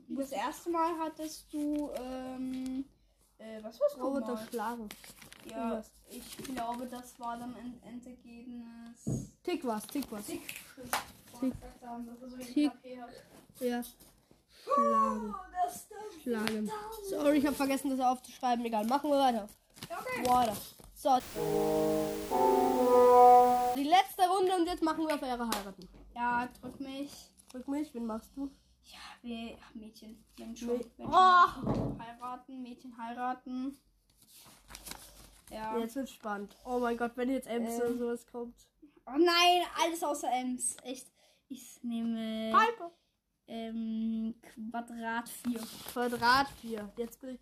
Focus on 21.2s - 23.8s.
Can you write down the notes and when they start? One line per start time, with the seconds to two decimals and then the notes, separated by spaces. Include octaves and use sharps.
21.36 D#3 G#3
22.31 G2 B3 C4 F#4 G4 A4
22.77 B3